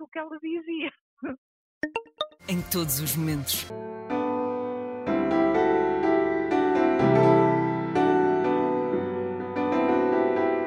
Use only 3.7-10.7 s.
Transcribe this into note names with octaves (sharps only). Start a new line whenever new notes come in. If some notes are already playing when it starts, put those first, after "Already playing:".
Already playing: A2 F#3 A3
B3 D4
D2 D3 G3 C4 E4
E4 G4
F#4 A4
E4 G4
D4 F#4
C4 E4
C2 C3 E3 G3 E4 G4
A4
E4 G4
D4 F#4
B3 D4
G2 F#3
B3
B3 D4
C4 E4
D4 F#4
E4 G4
E4 G4